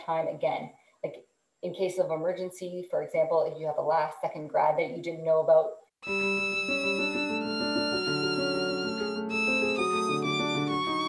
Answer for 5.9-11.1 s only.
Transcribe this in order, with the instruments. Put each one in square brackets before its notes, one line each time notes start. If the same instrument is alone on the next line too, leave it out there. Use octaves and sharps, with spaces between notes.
[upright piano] G3 [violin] E6
[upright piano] G3
G3
G3
C#4
G3
D4
D4
A3
[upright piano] A3 [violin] F6
[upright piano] D4
D4
F#3
D3
F#3
C#4
F#3
C#4
A3
G#4
A3
[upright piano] A3 [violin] E6
[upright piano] C4
G#4
[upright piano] F#3 [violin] D#6
[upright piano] A3
D3
[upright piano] D3 [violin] D6
[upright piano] D4
D3
[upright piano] F#3 [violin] C#6
[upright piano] D#4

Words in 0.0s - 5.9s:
time again. Like in case of emergency, for example, if you have a last second grad that you didn't know about,